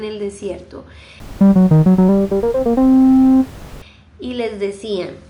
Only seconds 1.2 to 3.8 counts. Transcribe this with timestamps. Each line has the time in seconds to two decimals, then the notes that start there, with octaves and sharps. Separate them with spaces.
1.41 G3
1.56 F#3
1.71 D#3
1.86 F#3
1.98 F#3
2.09 G3
2.31 G3
2.43 A#3
2.54 C4
2.66 A#3
2.77 C4